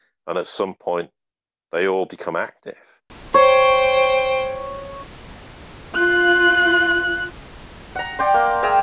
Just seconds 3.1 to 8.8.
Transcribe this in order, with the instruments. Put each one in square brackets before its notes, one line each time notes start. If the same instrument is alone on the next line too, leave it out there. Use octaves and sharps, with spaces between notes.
[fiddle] C5 G5 [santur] C#5
[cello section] F4 [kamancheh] F#6
[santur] F#5 A#5
D5 G5 C6
A#3
G#4 E5 G5 A#5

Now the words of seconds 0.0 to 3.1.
and at some point they all become active.